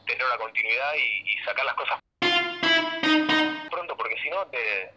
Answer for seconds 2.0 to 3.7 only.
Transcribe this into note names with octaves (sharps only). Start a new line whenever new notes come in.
F4
E4
D#4
D#4